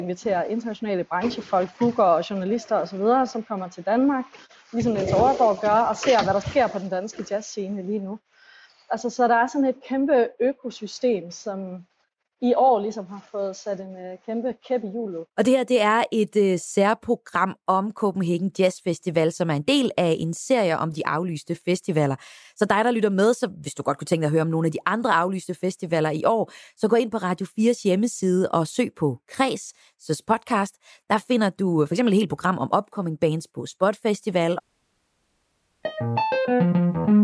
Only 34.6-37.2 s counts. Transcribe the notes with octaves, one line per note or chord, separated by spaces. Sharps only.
D#5
A#2
A5
C5
B3
F3
F3
E2
G#3